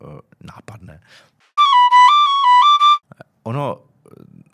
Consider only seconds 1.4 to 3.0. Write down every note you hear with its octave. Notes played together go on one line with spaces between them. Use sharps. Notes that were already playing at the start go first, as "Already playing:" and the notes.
D6
C#6
B5
B5
D6
C#6
B5
D6
D6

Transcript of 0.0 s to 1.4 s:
nápadné.